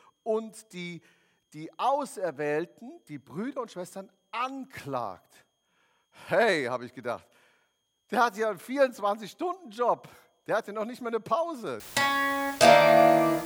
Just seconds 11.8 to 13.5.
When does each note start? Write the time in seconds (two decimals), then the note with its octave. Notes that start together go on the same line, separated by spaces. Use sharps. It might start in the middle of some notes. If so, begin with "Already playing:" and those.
11.97 C#4
12.61 D#3 E3 A#3 D4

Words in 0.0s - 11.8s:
und die, die Auserwählten, die Brüder und Schwestern, anklagt. Hey, habe ich gedacht, der hat ja einen 24-Stunden-Job. Der hat ja noch nicht mal eine Pause.